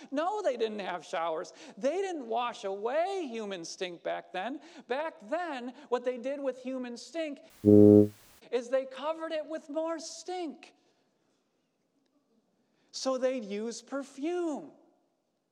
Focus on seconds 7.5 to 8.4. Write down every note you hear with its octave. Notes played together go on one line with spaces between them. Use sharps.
G#2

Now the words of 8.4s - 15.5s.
is they covered it with more stink. So they'd use perfume.